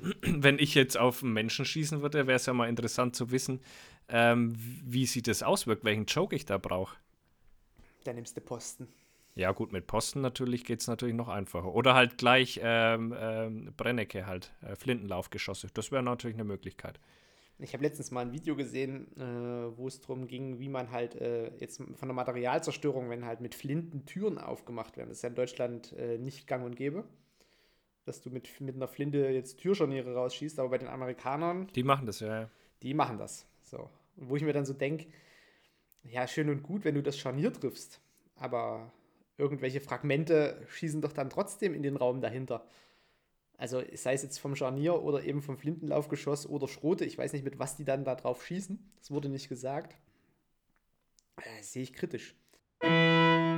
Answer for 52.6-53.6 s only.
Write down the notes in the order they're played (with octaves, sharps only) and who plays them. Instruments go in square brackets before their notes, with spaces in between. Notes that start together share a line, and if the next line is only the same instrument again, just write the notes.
[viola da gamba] E3 [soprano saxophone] E4 [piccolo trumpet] B4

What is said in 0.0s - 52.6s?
wenn ich jetzt auf einen Menschen schießen würde, wäre es ja mal interessant zu wissen, ähm, wie sich das auswirkt, welchen Choke ich da brauche. Da nimmst du Posten. Ja, gut, mit Posten natürlich geht es natürlich noch einfacher. Oder halt gleich ähm, ähm, Brennecke halt, äh, Flintenlaufgeschosse. Das wäre natürlich eine Möglichkeit. Ich habe letztens mal ein Video gesehen, äh, wo es darum ging, wie man halt äh, jetzt von der Materialzerstörung, wenn halt mit Flinten Türen aufgemacht werden. Das ist ja in Deutschland äh, nicht gang und gäbe, dass du mit, mit einer Flinte jetzt Türscharniere rausschießt, aber bei den Amerikanern. Die machen das, ja. Die machen das. So. Und wo ich mir dann so denke, ja, schön und gut, wenn du das Scharnier triffst, aber irgendwelche Fragmente schießen doch dann trotzdem in den Raum dahinter. Also sei es jetzt vom Scharnier oder eben vom Flintenlaufgeschoss oder Schrote, ich weiß nicht, mit was die dann da drauf schießen. Das wurde nicht gesagt. Äh, sehe ich kritisch.